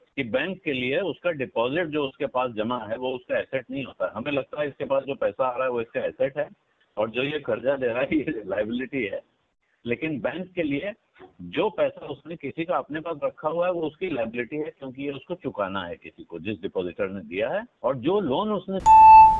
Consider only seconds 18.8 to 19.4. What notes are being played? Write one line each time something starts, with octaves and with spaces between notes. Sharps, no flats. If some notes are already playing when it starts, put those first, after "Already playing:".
A5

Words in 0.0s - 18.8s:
कि बैंक के लिए उसका डिपॉजिट जो उसके पास जमा है, वो उसका एसेट नहीं होता। है हमें लगता है इसके पास जो पैसा आ रहा है, वो इसका एसेट है, और जो ये कर्जा दे रहा है, ये लाइबिलिटी है। लेकिन बैंक के लिए जो पैसा उसने किसी का अपने पास रखा हुआ है, वो उसकी लाइबिलिटी है, क्योंकि ये उसको चुकाना है किसी को, जिस डिपोजिटर ने दिया है। और जो लोन उसने